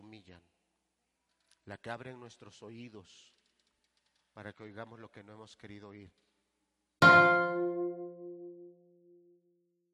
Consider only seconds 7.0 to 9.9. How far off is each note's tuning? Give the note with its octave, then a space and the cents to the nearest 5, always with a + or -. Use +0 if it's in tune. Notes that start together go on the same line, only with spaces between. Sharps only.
F3 -5 F4 +0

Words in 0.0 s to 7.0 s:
humillan, las que abren nuestros oídos para que oigamos lo que no hemos querido oír,